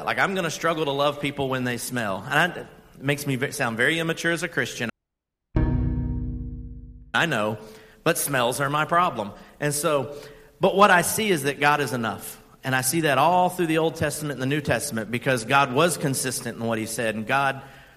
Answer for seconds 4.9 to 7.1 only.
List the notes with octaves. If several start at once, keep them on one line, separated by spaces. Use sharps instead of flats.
G1 C2 B2 D#3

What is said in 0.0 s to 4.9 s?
Like I'm going to struggle to love people when they smell, and I, it makes me sound very immature as a Christian.